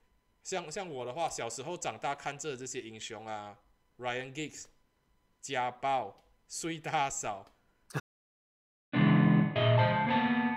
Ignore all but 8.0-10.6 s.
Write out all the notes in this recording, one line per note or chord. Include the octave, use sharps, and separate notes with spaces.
C#3 E3 G#3 B3 D4
A#2 G#4 D#5 E5
C#2 C5 A5
A#3 B3 A5